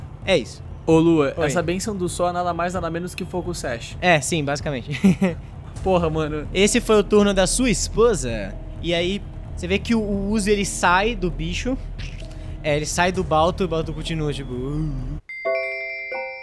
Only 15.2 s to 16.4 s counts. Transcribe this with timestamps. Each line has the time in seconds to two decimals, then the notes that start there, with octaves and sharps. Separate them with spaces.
15.29 C7
15.45 G4 C5 E5 C7
15.55 D7
15.63 C7
15.72 D7
15.81 C7
15.90 D7
15.99 C7
16.12 C5 G5 A#5 D7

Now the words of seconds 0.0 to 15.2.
É isso. Ô, Lua, Oi. essa benção do sol é nada mais, nada menos que Fogo Sash. É, sim, basicamente. Porra, mano. Esse foi o turno da sua esposa. E aí, você vê que o, o Uzi ele sai do bicho. É, ele sai do Balto e o Balto continua, tipo. "Uh".